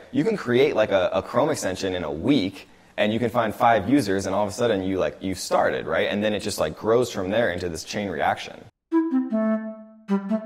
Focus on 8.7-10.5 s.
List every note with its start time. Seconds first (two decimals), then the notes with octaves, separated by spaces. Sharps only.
8.92 E4
9.11 C4
9.31 A3
10.09 G3
10.29 A3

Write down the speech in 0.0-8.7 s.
You can create like a, a Chrome extension in a week and you can find five users and all of a sudden you like, you started, right? And then it just like grows from there into this chain reaction.